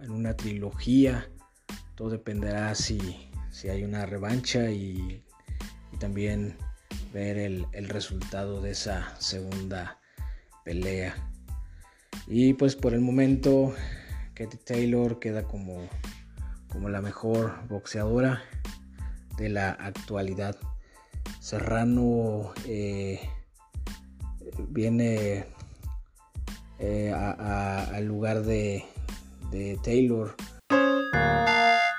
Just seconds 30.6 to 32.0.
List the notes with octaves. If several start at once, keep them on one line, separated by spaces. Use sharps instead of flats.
C#4 C5 D#6 G#6
D1 A#3 F#6 A6 C7
F5 A5 F#6